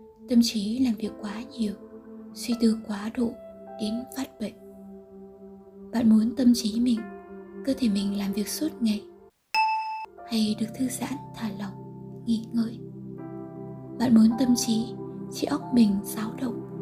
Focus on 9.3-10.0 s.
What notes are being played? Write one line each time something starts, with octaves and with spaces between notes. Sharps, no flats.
A5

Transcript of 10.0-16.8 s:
hay được thư giãn, thả lỏng, nghỉ ngơi. Bạn muốn tâm trí trí óc mình xáo động,